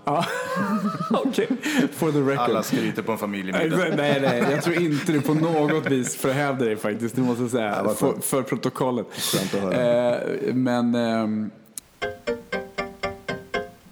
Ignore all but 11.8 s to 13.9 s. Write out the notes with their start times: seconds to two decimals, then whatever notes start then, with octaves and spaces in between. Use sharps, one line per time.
12.02 F4 G#4 C5
12.27 D4 A#4 D5
12.53 G3 C5 D#5
12.78 G3 D5 F5
13.03 G3 D5 F5
13.29 C3 C5 D#5
13.54 F4 G#4 C5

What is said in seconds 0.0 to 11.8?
ja. Okej, okay. for the record. Alla skryter på en familjemiddag. nej, nej, jag tror inte du på något vis förhävde dig faktiskt. Det måste säga, ja, för, för protokollet. Eh, men... Eh,